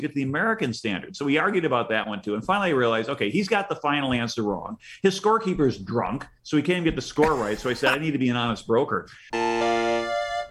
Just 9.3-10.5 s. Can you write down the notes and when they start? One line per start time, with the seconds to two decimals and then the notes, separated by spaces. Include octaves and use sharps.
9.33 A#2 A5
9.61 D5 F5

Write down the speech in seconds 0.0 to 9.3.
to get the American standard. So we argued about that one too, and finally I realized, okay, he's got the final answer wrong. His scorekeeper's drunk, so he can't get the score right. So I said I need to be an honest broker.